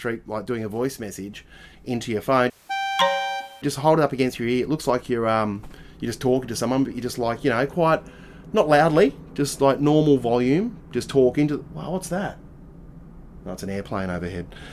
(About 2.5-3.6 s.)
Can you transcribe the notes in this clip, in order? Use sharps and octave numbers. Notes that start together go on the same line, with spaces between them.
G5
C#5 A#5 C6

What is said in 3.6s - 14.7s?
Just hold it up against your ear. It looks like you're um you're just talking to someone, but you're just like you know quite not loudly, just like normal volume, just talking to. Wow, what's that? It's an airplane overhead.